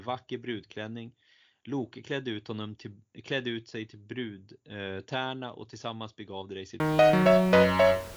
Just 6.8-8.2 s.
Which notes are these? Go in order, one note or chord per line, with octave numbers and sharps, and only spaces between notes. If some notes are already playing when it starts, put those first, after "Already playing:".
Already playing: D#3
D#5 F#5
F#3
C#5 E5
F#2 B4 D#5
C#5 E5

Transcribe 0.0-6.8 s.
en vacker brudklänning. Loke klädde ut, honom till, klädde ut sig till brudtärna eh, och tillsammans begav de sig